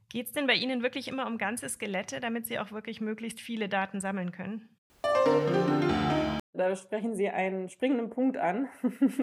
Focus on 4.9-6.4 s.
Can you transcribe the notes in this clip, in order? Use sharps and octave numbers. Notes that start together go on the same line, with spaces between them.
D5
C5
D3 A#4
F3
G4
D3
F4
D2
D2 D#4